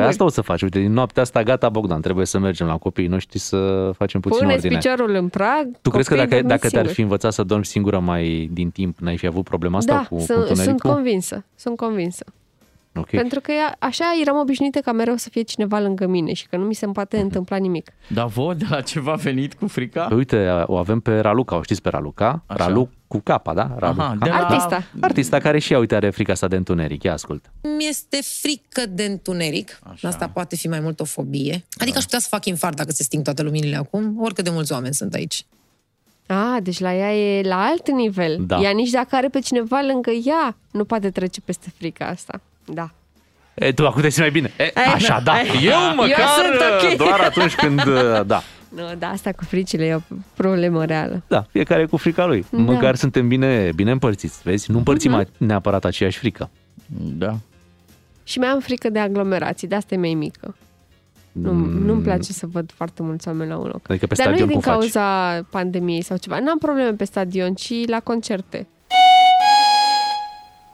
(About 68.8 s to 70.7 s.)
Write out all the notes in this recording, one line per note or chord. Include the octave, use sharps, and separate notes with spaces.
F#5
G#5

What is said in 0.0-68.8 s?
Păi asta o să faci. Uite, din noaptea asta, gata, Bogdan, trebuie să mergem la copiii noștri să facem puțin Puneți ordine. piciorul în prag. Tu crezi că copiii dacă, dorm dacă te-ar singuri. fi învățat să dormi singură mai din timp, n-ai fi avut problema asta da, cu, cu sunt, sunt întunericul? convinsă. Sunt convinsă. Ok. Pentru că ea- așa eram obișnuită ca mereu să fie cineva lângă mine și că nu mi se poate întâmpla nimic. Dar vă, de la ceva a venit cu frica? Păi uite, o avem pe Raluca, o știți pe Raluca? Așa. Ralu cu capa, da? Raluca. Aha, de la- Artista. Artista care și ea, uite, are frica asta de întuneric. Ia ascult. Mi-este frică de întuneric. Așa. Asta poate fi mai mult o fobie. Adică aș putea să fac infart dacă se sting toate luminile acum, oricât de mulți oameni sunt aici. Ah, deci la ea e la alt nivel. Da. Ea nici dacă are pe cineva lângă ea, nu poate trece peste frica asta. Da. E, tu acum te simți mai bine. E, Eh, așa, da. eh. Eu Eu măcar sunt ok. doar atunci când, da. Nu, da, asta cu fricile e o problemă reală. Da, fiecare cu frica lui. Da. Măcar suntem bine, bine împărțiți, vezi? Nu împărțim Mhm. neapărat aceeași frică. Da. Și mai am frică de aglomerații, de asta e mai mică. Nu, nu-mi place să văd foarte mulți oameni la un loc. Mm. Adică pe Dar nu e stadion din cum faci? cauza pandemiei sau ceva. N-am probleme pe stadion, ci la concerte.